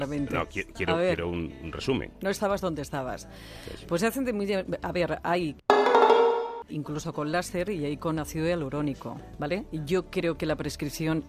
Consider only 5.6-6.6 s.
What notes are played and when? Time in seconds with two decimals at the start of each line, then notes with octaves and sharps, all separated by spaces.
5.70 G#4
5.86 B4
5.95 A#4
6.02 A4
6.10 A#4